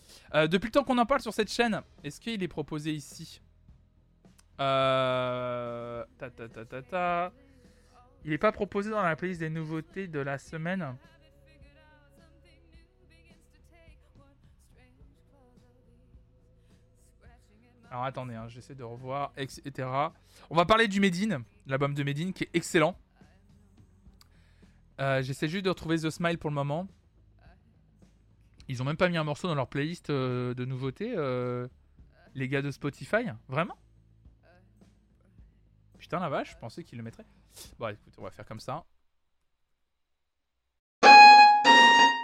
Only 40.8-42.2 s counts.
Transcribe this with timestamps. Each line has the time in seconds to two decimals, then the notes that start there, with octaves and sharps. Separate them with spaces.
41.03 G#5
41.65 A#5